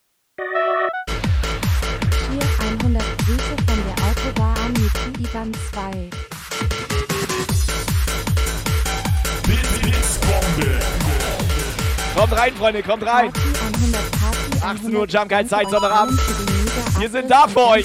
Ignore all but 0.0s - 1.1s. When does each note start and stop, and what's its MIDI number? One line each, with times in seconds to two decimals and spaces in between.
0.38 0.89 66
0.38 0.89 74
0.38 0.89 75
0.55 0.88 76
0.93 1.01 78